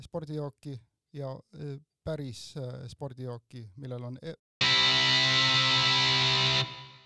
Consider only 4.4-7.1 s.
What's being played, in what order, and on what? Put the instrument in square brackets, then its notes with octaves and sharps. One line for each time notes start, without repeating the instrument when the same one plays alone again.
[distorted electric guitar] C3 E4